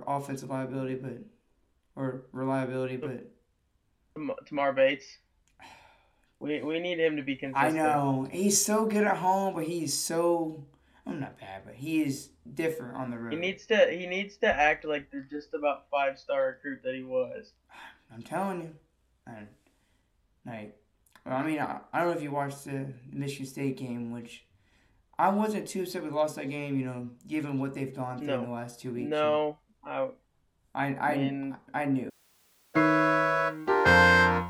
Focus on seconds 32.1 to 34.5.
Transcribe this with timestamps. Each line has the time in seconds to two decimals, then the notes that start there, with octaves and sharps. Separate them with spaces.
32.75 D#3 B4 C#5 E5 C7
33.67 D4 F4 G4 A#4
33.86 F2 C5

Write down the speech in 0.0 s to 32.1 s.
offensive liability, but or reliability, but Tamar Bates. We we need him to be consistent. I know he's so good at home, but he's so I'm not bad, but he is different on the road. He needs to he needs to act like the just about five star recruit that he was. I'm telling you, like, I mean, I, I don't know if you watched the Michigan State game, which I wasn't too upset we lost that game. You know, given what they've gone through in the last two weeks. No, I I I, mean- I knew